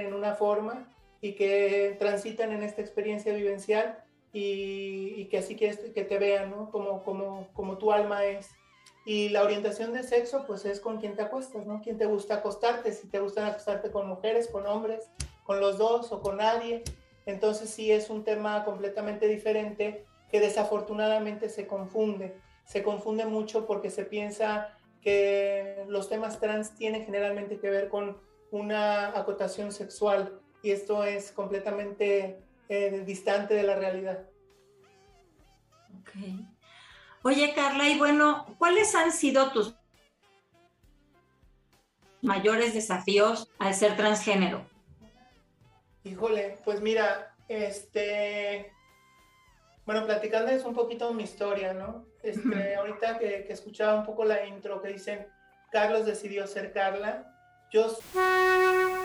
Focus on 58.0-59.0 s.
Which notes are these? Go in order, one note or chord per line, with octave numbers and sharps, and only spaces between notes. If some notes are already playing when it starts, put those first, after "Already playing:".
F#4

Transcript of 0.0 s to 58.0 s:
en una forma y que transitan en esta experiencia vivencial y, que así quieres que te vean, ¿no? Como, como, como tu alma es. Y la orientación de sexo, pues es con quien te acuestas, ¿no? Quien te gusta acostarte, si te gusta acostarte con mujeres, con hombres, con los dos o con nadie. Entonces sí es un tema completamente diferente que desafortunadamente se confunde. Se confunde mucho porque se piensa que los temas trans tienen generalmente que ver con una acotación sexual y esto es completamente eh, distante de la realidad. Ok. Oye, Carla, y bueno, ¿cuáles han sido tus mayores desafíos al ser transgénero? Híjole, pues mira, este, Bueno, platicándoles un poquito mi historia, ¿no? Este, ahorita que, que, escuchaba un poco la intro que dicen, Carlos decidió ser Carla, yo,